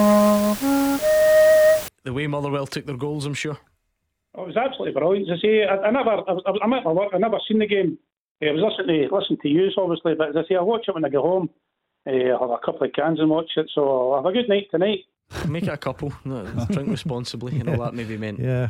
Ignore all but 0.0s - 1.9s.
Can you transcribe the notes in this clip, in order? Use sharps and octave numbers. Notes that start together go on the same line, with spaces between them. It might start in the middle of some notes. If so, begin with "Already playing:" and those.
Already playing: G#3
C#4
D#5